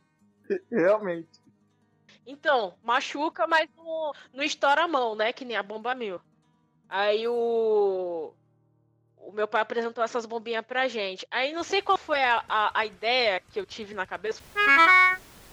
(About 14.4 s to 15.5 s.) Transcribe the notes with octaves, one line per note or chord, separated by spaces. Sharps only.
G#4
C#4
E4
F#4